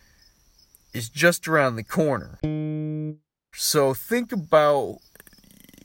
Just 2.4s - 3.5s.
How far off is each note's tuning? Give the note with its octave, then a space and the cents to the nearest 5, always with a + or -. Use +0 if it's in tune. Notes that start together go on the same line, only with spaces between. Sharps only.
D#3 -25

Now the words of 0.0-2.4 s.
is just around the corner.